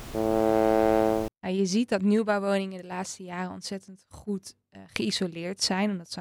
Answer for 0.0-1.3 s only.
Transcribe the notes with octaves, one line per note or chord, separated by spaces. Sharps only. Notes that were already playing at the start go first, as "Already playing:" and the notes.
A2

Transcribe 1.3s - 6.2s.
Nou, je ziet dat nieuwbouwwoningen de laatste jaren ontzettend goed uh, geïsoleerd zijn, omdat ze